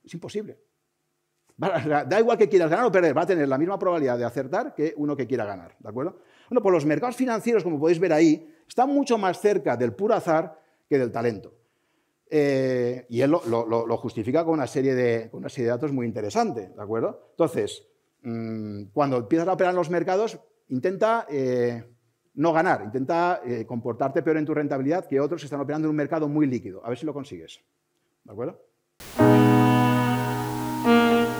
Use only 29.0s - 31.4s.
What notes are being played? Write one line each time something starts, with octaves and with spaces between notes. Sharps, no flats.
B2 G#3 B3 D#4
A#3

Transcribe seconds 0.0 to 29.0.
Es imposible. Da igual que quieras ganar o perder, va a tener la misma probabilidad de acertar que uno que quiera ganar. ¿De acuerdo? Bueno, pues los mercados financieros, como podéis ver ahí, están mucho más cerca del puro azar que del talento. Eh, y él lo, justifica con una, serie de, una serie de datos muy interesantes. ¿De acuerdo? Entonces, mm, cuando empiezas a operar en los mercados, intenta eh, no ganar, intenta eh, comportarte peor en tu rentabilidad que otros que están operando en un mercado muy líquido. A ver si lo consigues. ¿De acuerdo?